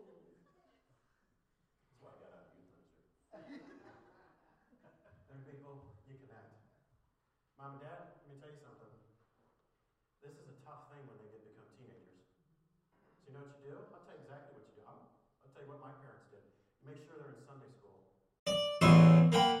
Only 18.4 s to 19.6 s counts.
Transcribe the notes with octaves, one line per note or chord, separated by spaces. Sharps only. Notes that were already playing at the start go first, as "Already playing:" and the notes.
D5
A1 E2 E3 C6 C#6 D#6
A#3 F#5 G5 B5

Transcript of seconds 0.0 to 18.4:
That's why I got out of youth ministry. There are people, you connect. Mom and dad, let me tell you something. This is a tough thing when they get become teenagers. So you know what you do? I'll tell you exactly what you do. I'll, I'll tell you what my parents did. You make sure they're in Sunday school.